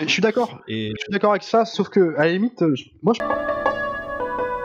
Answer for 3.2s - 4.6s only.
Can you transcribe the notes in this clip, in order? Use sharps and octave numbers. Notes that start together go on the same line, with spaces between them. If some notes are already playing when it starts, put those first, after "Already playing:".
Already playing: A2 E3 B3 D4 C#5 D5 E5
C#5
D5
C#5
B4
B4